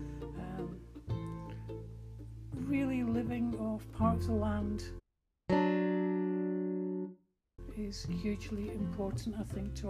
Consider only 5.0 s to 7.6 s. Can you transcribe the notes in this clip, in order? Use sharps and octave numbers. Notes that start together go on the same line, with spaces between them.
F#3 D4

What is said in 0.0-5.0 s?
um, really living off parts of land